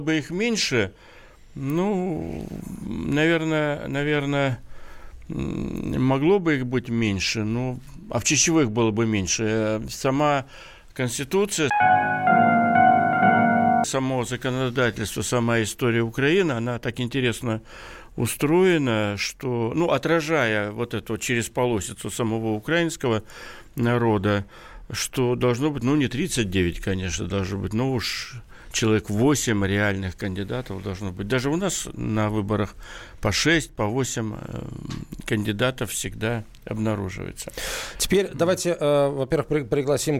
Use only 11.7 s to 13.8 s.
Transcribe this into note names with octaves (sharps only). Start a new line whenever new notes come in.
G#5
G#1 F#5
G#2 F3 A#3 F5
G#1 F#5
F5
G#2 F3 A#3 F#5